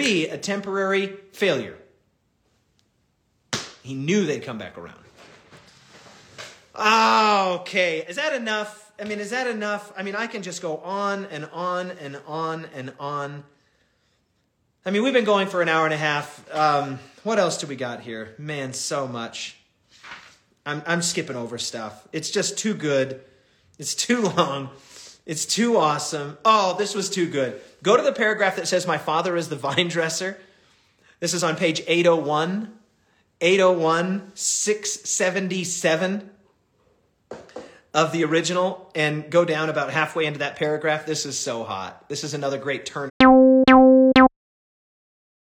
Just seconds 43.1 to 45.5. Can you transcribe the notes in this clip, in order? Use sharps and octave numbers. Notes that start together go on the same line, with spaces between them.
C4
C4
C4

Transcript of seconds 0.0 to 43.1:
be a temporary failure. He knew they'd come back around. Ah, okay. Is that enough? I mean, is that enough? I mean, I can just go on and on and on and on. I mean, we've been going for an hour and a half. Um, what else do we got here? Man, so much. I'm, I'm skipping over stuff. It's just too good. It's too long. It's too awesome. Oh, this was too good. Go to the paragraph that says, My father is the vine dresser. This is on page 801, 801, 677 of the original, and go down about halfway into that paragraph. This is so hot. This is another great turn